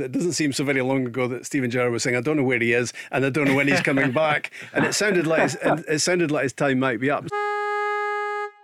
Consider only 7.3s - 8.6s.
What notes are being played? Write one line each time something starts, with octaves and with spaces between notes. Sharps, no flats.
G#4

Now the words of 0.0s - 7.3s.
It doesn't seem so very long ago that Steven Gerrard was saying, "I don't know where he is, and I don't know when he's coming back," and it sounded like his, it sounded like his time might be up.